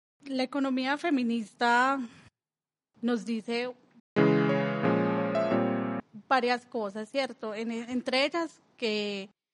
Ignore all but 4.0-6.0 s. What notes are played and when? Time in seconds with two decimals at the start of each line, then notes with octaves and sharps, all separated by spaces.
4.16 C#3 E3 G#3
4.49 C#5
4.83 A#2 F3 G#3 C#4
5.18 C#5
5.35 E5
5.51 A#2 G3 C4 C#5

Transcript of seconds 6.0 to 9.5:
varias cosas, ¿cierto? entre ellas que